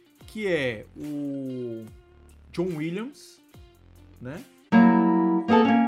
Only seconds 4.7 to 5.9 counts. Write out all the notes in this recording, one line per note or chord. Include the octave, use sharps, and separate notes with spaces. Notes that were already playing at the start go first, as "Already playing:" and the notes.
F#3 G3 A#3 E4
A#3 B3 G#4 A4 A5
A#3 C#4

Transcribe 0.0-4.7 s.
Que é o John Williams, né?